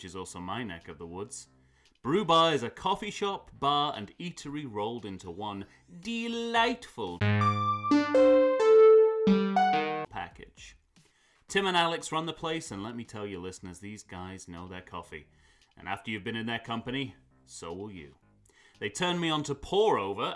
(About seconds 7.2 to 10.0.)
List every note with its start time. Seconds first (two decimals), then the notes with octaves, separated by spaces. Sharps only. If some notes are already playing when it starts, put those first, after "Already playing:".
7.21 G#2
7.41 D6
7.91 D4
8.15 C5
8.60 A4
9.27 G3
9.56 F#5
9.73 D#3